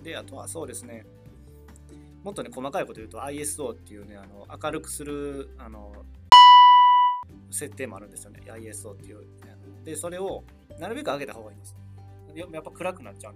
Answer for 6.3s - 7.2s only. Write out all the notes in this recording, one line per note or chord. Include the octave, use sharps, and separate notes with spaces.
B5